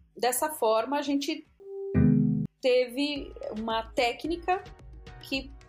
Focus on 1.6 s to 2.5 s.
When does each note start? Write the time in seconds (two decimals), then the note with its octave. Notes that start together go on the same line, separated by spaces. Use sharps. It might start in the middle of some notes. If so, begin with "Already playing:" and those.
Already playing: G4
1.95 E2 C3 D#3 G#3 B3